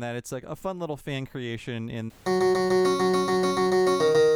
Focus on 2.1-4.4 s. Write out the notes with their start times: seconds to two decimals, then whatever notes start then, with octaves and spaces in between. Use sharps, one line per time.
2.26 F#3
2.41 F#3
2.55 F#3
2.70 F#3
2.85 C#4
3.00 F#3
3.14 C#4
3.28 F#3
3.43 C#4
3.57 F#3
3.72 F#3
3.87 C#4
4.00 D#3
4.15 D#3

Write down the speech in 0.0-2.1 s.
that it's like a fun little fan creation in